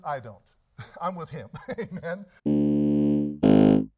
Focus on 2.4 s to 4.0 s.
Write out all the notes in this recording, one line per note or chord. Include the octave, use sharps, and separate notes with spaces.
D2
G#1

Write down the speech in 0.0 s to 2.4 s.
I don't. I'm with him. Amen.